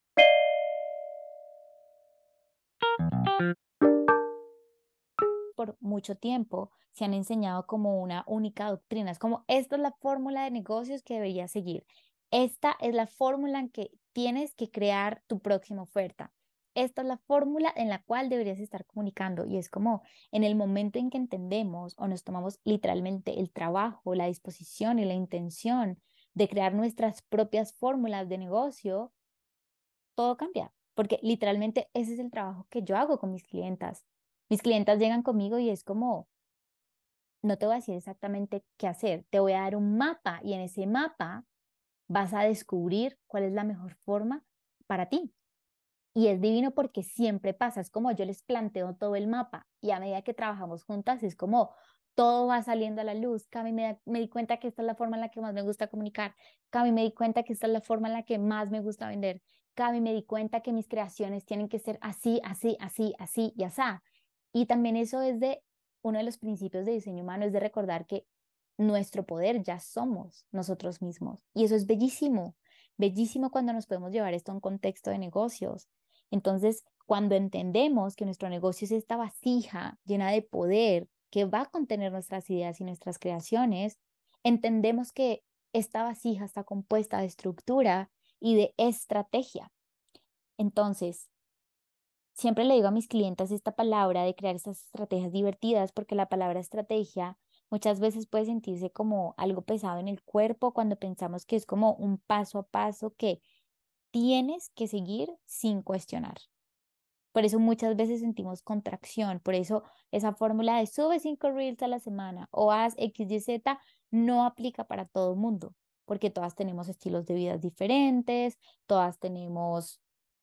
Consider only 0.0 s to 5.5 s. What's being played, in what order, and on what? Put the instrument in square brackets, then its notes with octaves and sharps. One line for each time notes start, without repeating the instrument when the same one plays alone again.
[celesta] D5 D#5 F5 C7 D#7 G7
[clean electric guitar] A#4
E2
B1
G4
F3
[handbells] D4 G4 A#4 D5
A#4 A5 D6 G6
G#4 E6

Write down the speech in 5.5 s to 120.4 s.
por mucho tiempo se han enseñado como una única doctrina. Es como, esta es la fórmula de negocios que deberías seguir. Esta es la fórmula en que tienes que crear tu próxima oferta esta es la fórmula en la cual deberías estar comunicando y es como en el momento en que entendemos o nos tomamos literalmente el trabajo, la disposición y la intención de crear nuestras propias fórmulas de negocio, todo cambia, porque literalmente ese es el trabajo que yo hago con mis clientas. Mis clientas llegan conmigo y es como, no te voy a decir exactamente qué hacer, te voy a dar un mapa y en ese mapa vas a descubrir cuál es la mejor forma para ti. Y es divino porque siempre pasa, es como yo les planteo todo el mapa y a medida que trabajamos juntas es como todo va saliendo a la luz. Cami me, me di cuenta que esta es la forma en la que más me gusta comunicar. Cami me di cuenta que esta es la forma en la que más me gusta vender. Cami me di cuenta que mis creaciones tienen que ser así, así, así, así y así. Y también eso es de uno de los principios de diseño humano, es de recordar que nuestro poder ya somos nosotros mismos. Y eso es bellísimo, bellísimo cuando nos podemos llevar esto a un contexto de negocios. Entonces, cuando entendemos que nuestro negocio es esta vasija llena de poder que va a contener nuestras ideas y nuestras creaciones, entendemos que esta vasija está compuesta de estructura y de estrategia. Entonces, siempre le digo a mis clientes esta palabra de crear estas estrategias divertidas porque la palabra estrategia muchas veces puede sentirse como algo pesado en el cuerpo cuando pensamos que es como un paso a paso que tienes que seguir sin cuestionar. Por eso muchas veces sentimos contracción, por eso esa fórmula de sube cinco reels a la semana o haz X, Y, Z no aplica para todo el mundo, porque todas tenemos estilos de vida diferentes, todas tenemos